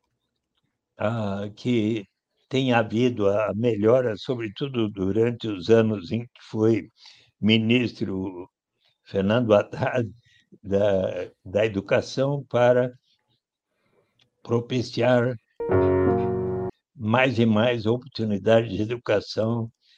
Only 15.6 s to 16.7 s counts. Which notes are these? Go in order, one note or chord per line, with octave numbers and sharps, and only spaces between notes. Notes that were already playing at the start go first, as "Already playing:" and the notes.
Already playing: A#4
F#2 C#3 F#3
A#2 F#3 A#3